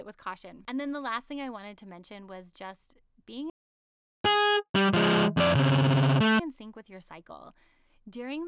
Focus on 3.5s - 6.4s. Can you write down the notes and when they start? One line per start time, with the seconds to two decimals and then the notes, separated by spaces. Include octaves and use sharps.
4.25 G#4
4.75 G3
4.94 F3 G#3
5.37 F2 D5
5.55 C#3 C4
6.20 A3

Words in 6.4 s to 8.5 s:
in sync with your cycle. During